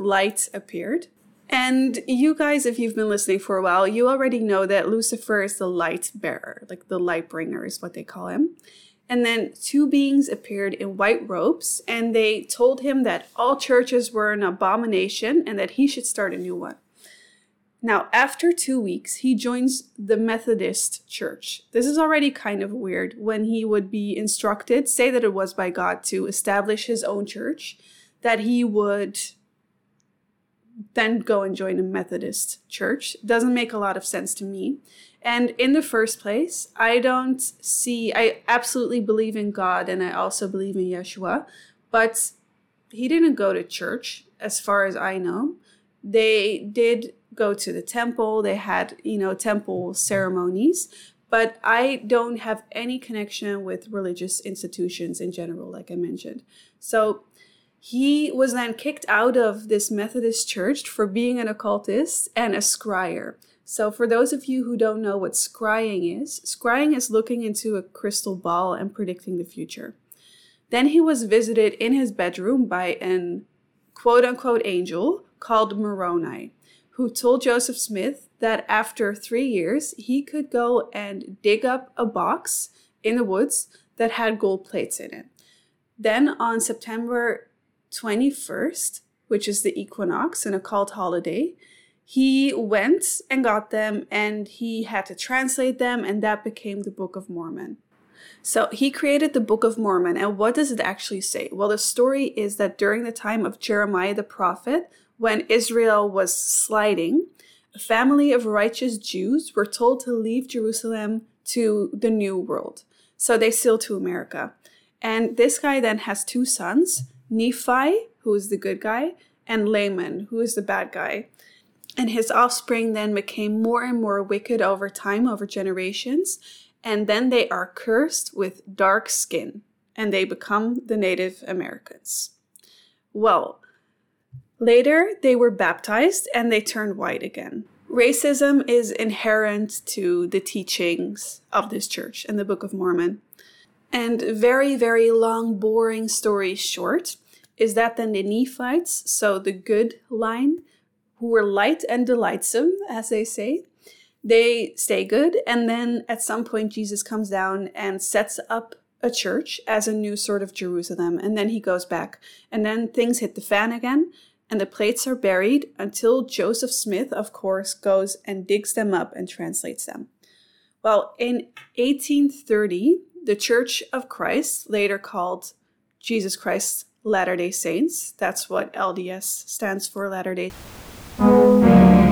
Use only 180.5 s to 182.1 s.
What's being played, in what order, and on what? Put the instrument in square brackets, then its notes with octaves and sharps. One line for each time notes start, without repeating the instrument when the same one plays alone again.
[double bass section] G#3 B3
[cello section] D2 D3 F3 G#3 [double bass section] F#3 A#3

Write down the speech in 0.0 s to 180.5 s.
light appeared. And you guys, if you've been listening for a while, you already know that Lucifer is the light bearer, like the light bringer is what they call him. And then two beings appeared in white robes, and they told him that all churches were an abomination and that he should start a new one. Now, after two weeks, he joins the Methodist Church. This is already kind of weird when he would be instructed, say that it was by God, to establish his own church, that he would then go and join a Methodist church. Doesn't make a lot of sense to me. And in the first place, I don't see, I absolutely believe in God and I also believe in Yeshua, but he didn't go to church as far as I know. They did go to the temple. They had, you know, temple ceremonies. But I don't have any connection with religious institutions in general, like I mentioned. So he was then kicked out of this Methodist church for being an occultist and a scryer. So, for those of you who don't know what scrying is, scrying is looking into a crystal ball and predicting the future. Then he was visited in his bedroom by an quote unquote angel called Moroni who told Joseph Smith that after three years, he could go and dig up a box in the woods that had gold plates in it. Then on September 21st, which is the equinox, an occult holiday, he went and got them and he had to translate them, and that became the Book of Mormon. So he created the Book of Mormon, and what does it actually say? Well, the story is that during the time of Jeremiah the prophet, when Israel was sliding, a family of righteous Jews were told to leave Jerusalem to the New World. So they sailed to America. And this guy then has two sons Nephi, who is the good guy, and Laman, who is the bad guy. And his offspring then became more and more wicked over time, over generations. And then they are cursed with dark skin, and they become the Native Americans. Well, Later, they were baptized and they turned white again. Racism is inherent to the teachings of this church and the Book of Mormon. And very, very long, boring story short is that then the Nephites, so the good line, who were light and delightsome, as they say, they stay good. And then at some point, Jesus comes down and sets up a church as a new sort of Jerusalem. And then he goes back. And then things hit the fan again and the plates are buried until Joseph Smith, of course, goes and digs them up and translates them. Well, in 1830, the Church of Christ, later called Jesus Christ Latter day Saints, that's what LDS stands for, Latter day